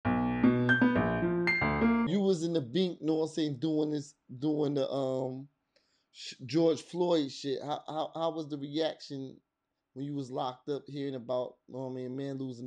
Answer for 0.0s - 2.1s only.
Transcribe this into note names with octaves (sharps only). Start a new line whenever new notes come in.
B1
B2
G6
B3
A#1
F3
C7
D2
A#3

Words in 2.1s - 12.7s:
you was in the bink, know what I'm saying, doing this, doing the um George Floyd shit. How how how was the reaction when you was locked up, hearing about, you know what I mean, a man losing